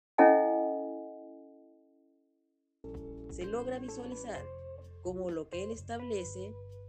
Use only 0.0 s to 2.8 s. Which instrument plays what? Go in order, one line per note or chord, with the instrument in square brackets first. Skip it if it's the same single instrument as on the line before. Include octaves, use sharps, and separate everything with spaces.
[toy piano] C#4 E4 A4 D#5 F#5 G#5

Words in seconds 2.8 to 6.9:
se logra visualizar cómo lo que él establece